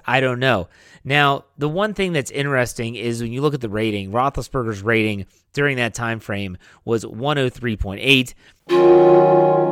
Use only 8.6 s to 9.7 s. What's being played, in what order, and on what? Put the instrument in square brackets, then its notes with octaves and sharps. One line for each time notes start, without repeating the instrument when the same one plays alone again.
[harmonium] D#3 F#3 C#4 [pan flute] F4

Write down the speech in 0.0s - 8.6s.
I don't know. Now, the one thing that's interesting is when you look at the rating, Roethlisberger's rating during that time frame was 103.8